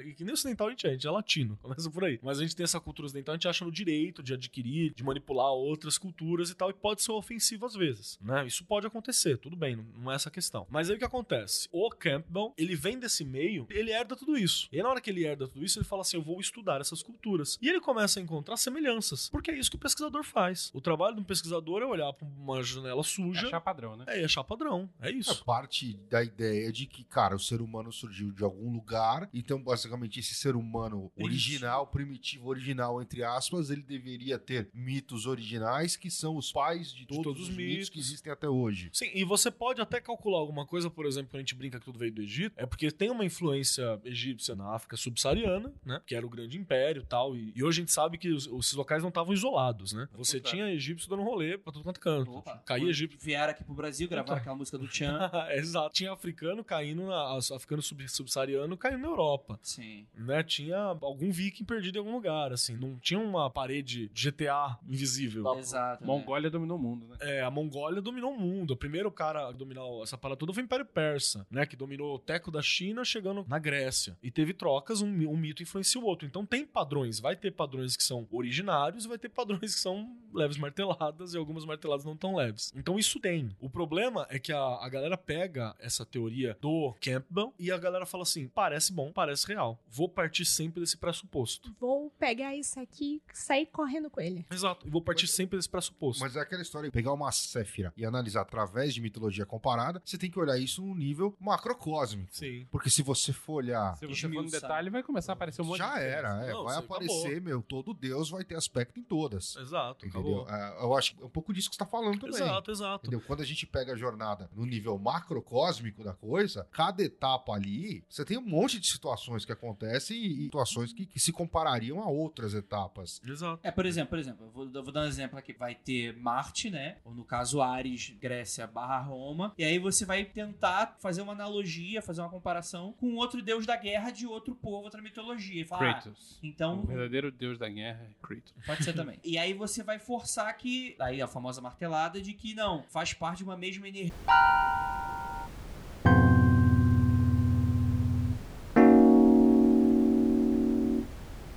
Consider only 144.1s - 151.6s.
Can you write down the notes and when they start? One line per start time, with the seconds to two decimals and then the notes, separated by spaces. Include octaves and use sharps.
144.28 G5 A#5 B5 F6 F#6
146.05 F2 G#2 B2 B3 C6 G6
148.76 A#3 C#4 D#4 F#4